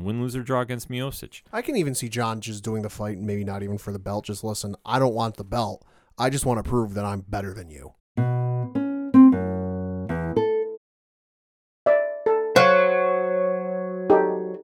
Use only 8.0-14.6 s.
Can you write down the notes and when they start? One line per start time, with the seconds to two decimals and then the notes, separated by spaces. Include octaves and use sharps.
8.17 B2
8.75 C#4
9.14 C4
9.32 F#2
10.09 E2
10.36 A4
11.86 D5 E5
12.26 A4
12.56 F#3 C5 C#5 F5
14.10 D#4 G4 A4